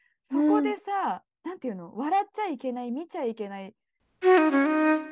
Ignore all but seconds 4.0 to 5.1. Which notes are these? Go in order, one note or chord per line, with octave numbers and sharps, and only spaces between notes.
F#4
D#4
C#4
D#4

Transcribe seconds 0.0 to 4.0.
そこでさ、なんていうの？笑っちゃいけない見ちゃいけない